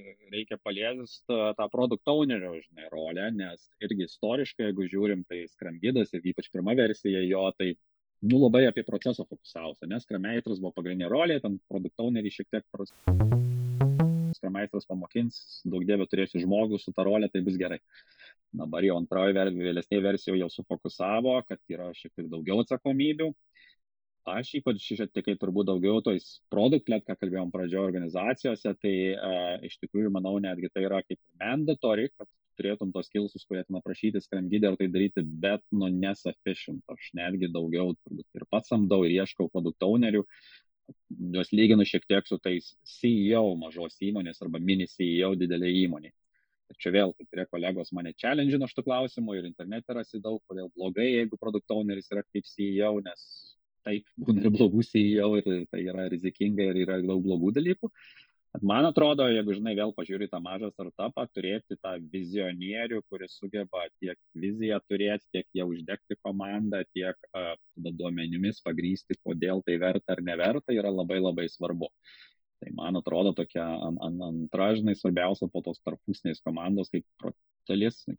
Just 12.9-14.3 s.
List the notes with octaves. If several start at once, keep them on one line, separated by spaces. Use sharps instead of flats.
F#2
A2
B2
C#3
E3